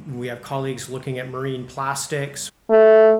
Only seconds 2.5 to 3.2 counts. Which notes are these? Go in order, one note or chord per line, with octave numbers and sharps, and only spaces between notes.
A3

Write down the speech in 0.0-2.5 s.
we have colleagues looking at marine plastics.